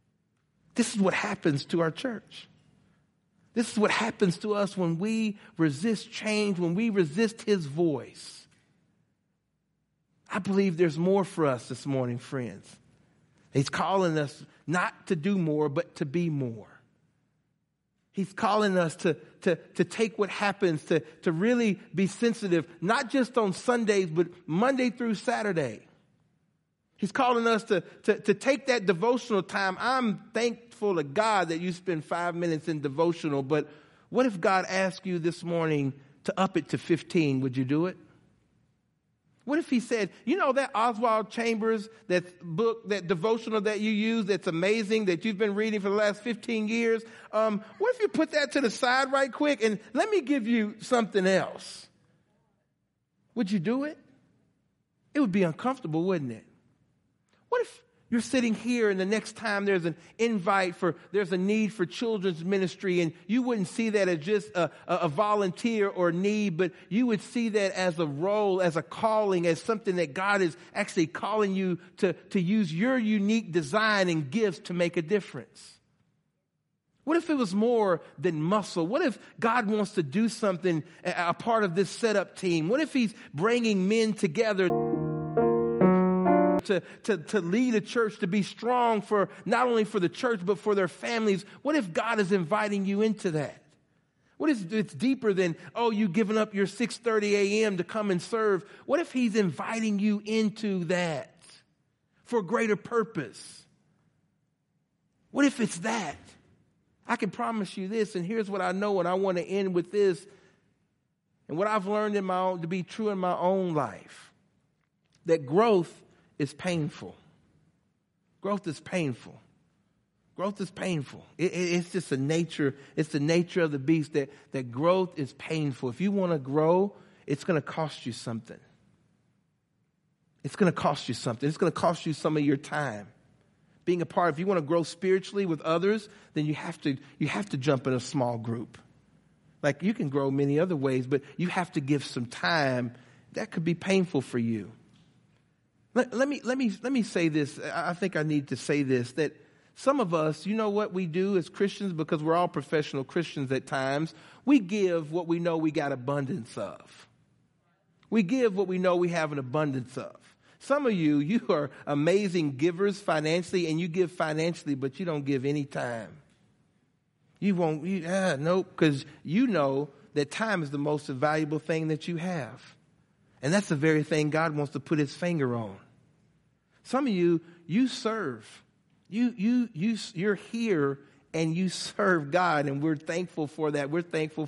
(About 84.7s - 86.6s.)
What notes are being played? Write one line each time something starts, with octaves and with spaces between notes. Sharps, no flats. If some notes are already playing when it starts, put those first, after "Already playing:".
Already playing: D#3 A#3 F4
D#3
A#3 F4
F#3
D4 F4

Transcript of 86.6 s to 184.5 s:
to, to, to lead a church to be strong for, not only for the church, but for their families? What if God is inviting you into that? What if it's deeper than, oh, you giving up your 6.30 a.m. to come and serve? What if He's inviting you into that for greater purpose? What if it's that? I can promise you this, and here's what I know, and I want to end with this, and what I've learned in my own, to be true in my own life, that growth is painful. Growth is painful. Growth is painful. It, it, it's just a nature, it's the nature of the beast that, that growth is painful. If you want to grow, it's going to cost you something. It's going to cost you something. It's going to cost you some of your time being a part, if you want to grow spiritually with others, then you have to, you have to jump in a small group. Like you can grow many other ways, but you have to give some time. That could be painful for you. Let, let me, let me, let me say this. I think I need to say this that some of us, you know what we do as Christians because we're all professional Christians at times. We give what we know we got abundance of. We give what we know we have an abundance of. Some of you, you are amazing givers financially and you give financially, but you don't give any time. You won't, you, ah, nope, because you know that time is the most valuable thing that you have. And that's the very thing God wants to put his finger on. Some of you, you serve. You, you, you, you're here and you serve God and we're thankful for that. We're thankful